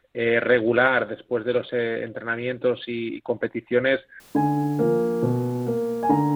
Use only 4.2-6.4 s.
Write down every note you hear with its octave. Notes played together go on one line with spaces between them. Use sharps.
D3 G#5
F3 A#3
B2
A#3
G#5
D3 A#5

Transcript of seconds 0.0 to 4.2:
eh, regular después de los eh, entrenamientos y competiciones,